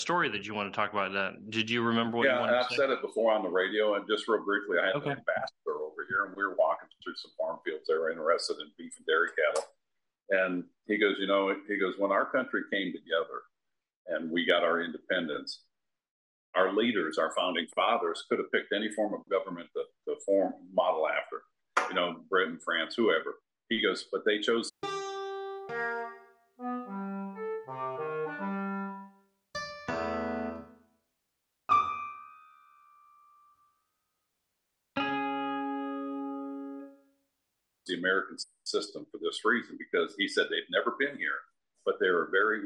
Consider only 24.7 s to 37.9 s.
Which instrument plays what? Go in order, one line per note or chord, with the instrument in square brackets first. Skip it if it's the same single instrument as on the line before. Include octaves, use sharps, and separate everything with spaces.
[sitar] G4
A#3
[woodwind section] B3
G3
A4
C3
D#3
D4
G3
[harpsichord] D5
[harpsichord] E2 [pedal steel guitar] A3 B3
[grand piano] D6 D#6
[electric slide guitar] C#4 G#4